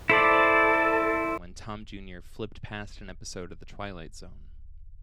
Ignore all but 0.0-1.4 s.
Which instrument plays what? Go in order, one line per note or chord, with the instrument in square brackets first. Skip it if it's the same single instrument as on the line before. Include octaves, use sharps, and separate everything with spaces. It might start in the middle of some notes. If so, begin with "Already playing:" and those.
[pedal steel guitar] E4 C5 D5 [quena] A4